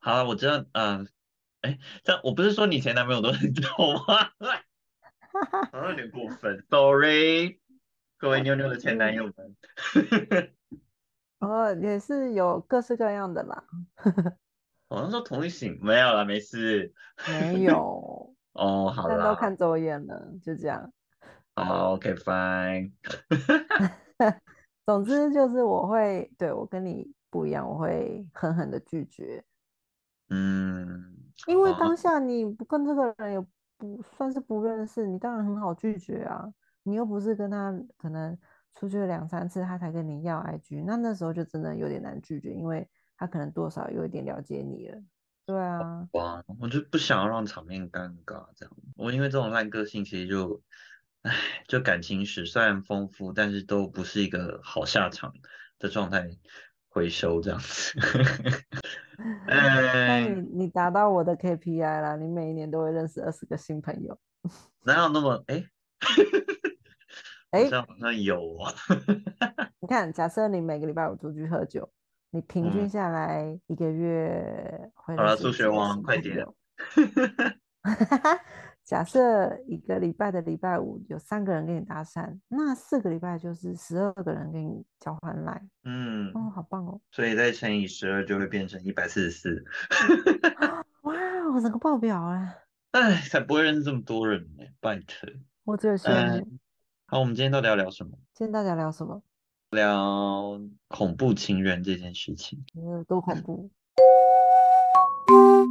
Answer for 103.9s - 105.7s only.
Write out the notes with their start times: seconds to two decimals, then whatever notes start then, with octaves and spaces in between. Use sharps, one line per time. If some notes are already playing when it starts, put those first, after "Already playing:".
103.98 C5 F#5
104.95 C#6
105.28 B3 G4 C6